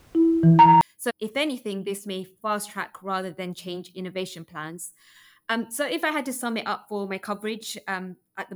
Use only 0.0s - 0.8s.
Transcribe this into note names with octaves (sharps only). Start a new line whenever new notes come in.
E4
E3
A#5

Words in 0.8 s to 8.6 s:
So, if anything, this may fast track rather than change innovation plans. Um, so, if I had to sum it up for my coverage um, at the